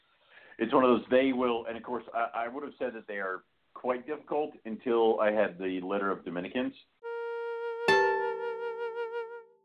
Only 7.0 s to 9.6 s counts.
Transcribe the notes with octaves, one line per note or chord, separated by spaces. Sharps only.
A#4
G4 B4 A5